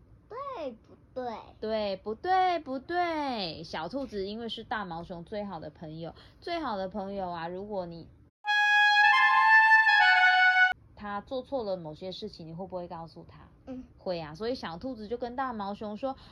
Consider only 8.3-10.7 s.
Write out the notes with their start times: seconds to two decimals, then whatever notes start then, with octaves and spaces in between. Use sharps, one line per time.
8.47 G#5
9.03 A5
9.13 C6
9.21 A5
9.87 G#5
10.00 F#5
10.15 F#5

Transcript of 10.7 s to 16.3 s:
他做错了某些事情，你会不会告诉他？嗯，会啊。所以小兔子就跟大毛熊说